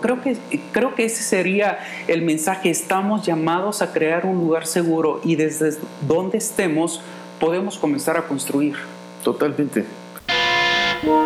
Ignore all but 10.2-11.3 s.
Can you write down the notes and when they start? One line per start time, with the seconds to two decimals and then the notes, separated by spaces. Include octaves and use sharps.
10.29 F4 B4
11.03 D#4 A#4